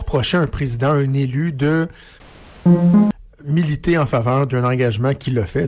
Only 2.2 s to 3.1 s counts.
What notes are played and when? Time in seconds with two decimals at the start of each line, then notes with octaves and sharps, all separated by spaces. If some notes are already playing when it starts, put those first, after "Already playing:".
2.66 F3
2.94 G#3